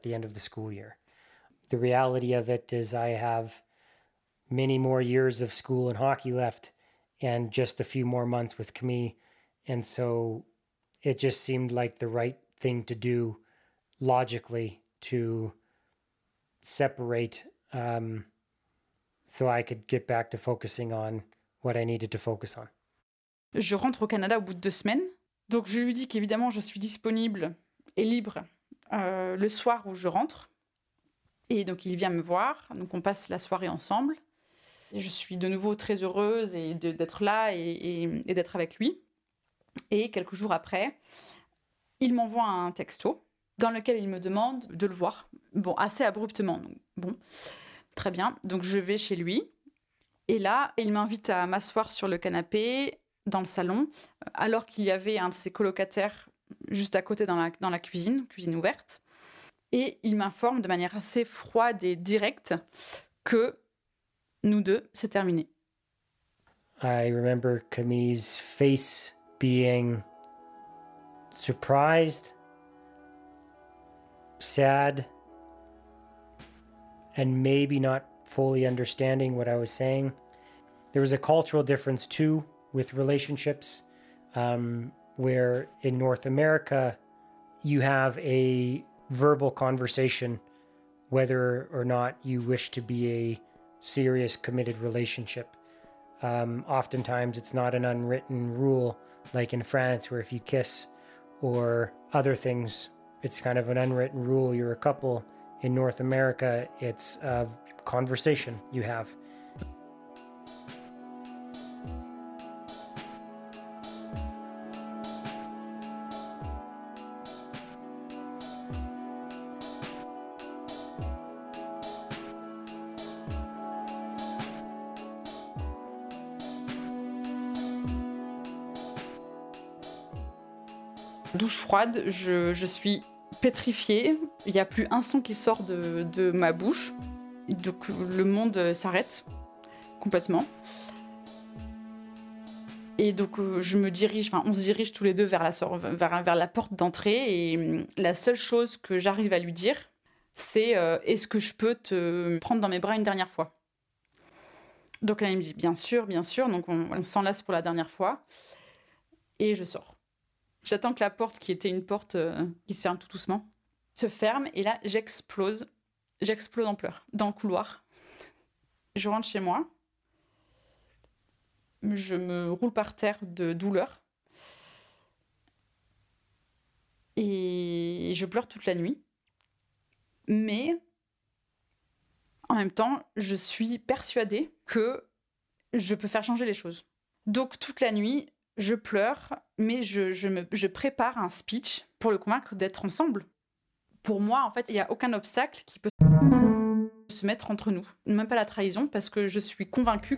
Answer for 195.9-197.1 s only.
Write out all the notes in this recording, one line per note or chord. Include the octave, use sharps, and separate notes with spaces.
D#3
D#3
C#4
B3
A3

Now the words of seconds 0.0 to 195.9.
the end of the school year. The reality of it is, I have many more years of school and hockey left and just a few more months with Camille. And so it just seemed like the right thing to do logically to separate um, so I could get back to focusing on what I needed to focus on. Je rentre au Canada au bout de deux semaines. Donc je lui dis qu'évidemment je suis disponible et libre euh, le soir où je rentre. Et donc il vient me voir. Donc on passe la soirée ensemble. Je suis de nouveau très heureuse et d'être là et, et, et d'être avec lui. Et quelques jours après, il m'envoie un texto dans lequel il me demande de le voir. Bon, assez abruptement. Bon, très bien. Donc je vais chez lui. Et là, il m'invite à m'asseoir sur le canapé dans le salon, alors qu'il y avait un de ses colocataires juste à côté dans la, cuisine, cuisine ouverte. Et il m'informe de manière assez froide et directe que nous deux, c'est terminé. Camille's face being surprised, sad, and maybe not fully understanding what I was saying. There was a cultural difference too with relationships, um, where in North America, you have a verbal conversation whether or not you wish to be a serious committed relationship. Um, oftentimes, it's not an unwritten rule like in France, where if you kiss or other things, it's kind of an unwritten rule. You're a couple. In North America, it's a conversation you have. Douche froide, je, je suis pétrifiée. Il n'y a plus un son qui sort de, de ma bouche. Donc le monde s'arrête complètement. Et donc je me dirige, enfin on se dirige tous les deux vers la, vers, vers la porte d'entrée et hum, la seule chose que j'arrive à lui dire, c'est euh, est-ce que je peux te prendre dans mes bras une dernière fois? Donc là il me dit bien sûr, bien sûr, donc on, on s'enlace pour la dernière fois et je sors. J'attends que la porte, qui était une porte euh, qui se ferme tout doucement, se ferme. Et là, j'explose. J'explose en pleurs, dans le couloir. Je rentre chez moi. Je me roule par terre de douleur. Et je pleure toute la nuit. Mais en même temps, je suis persuadée que je peux faire changer les choses. Donc toute la nuit, je pleure, mais je, prépare un speech pour le convaincre d'être ensemble. Pour moi, en fait, il n'y a aucun obstacle qui peut